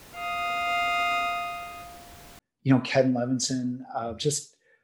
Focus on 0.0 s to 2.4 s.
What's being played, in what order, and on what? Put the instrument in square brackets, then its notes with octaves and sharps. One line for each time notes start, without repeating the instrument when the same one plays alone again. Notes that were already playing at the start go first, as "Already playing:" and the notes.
[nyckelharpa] F5 D#6